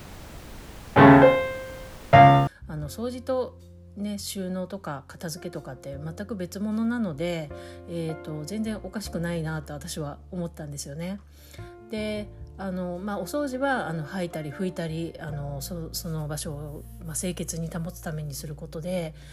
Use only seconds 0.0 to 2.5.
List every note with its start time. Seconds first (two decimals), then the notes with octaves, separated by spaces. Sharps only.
0.96 D#2 C#3 A3
1.22 C5
2.13 C#2 F5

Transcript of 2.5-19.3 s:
あの掃除とね、収納とか片付けとかって全く別物なので、えーと、全然おかしくないなと私は思ったんですよね。であの、まあ、お掃除はあの吐いたり拭いたりあのそその場所を、まあ、清潔に保つためにすることで